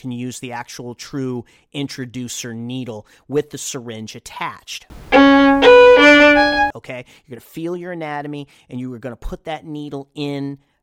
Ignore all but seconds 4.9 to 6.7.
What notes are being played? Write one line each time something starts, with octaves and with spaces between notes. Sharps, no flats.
C#4
B4
D4
G#5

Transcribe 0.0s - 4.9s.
can use the actual true introducer needle with the syringe attached.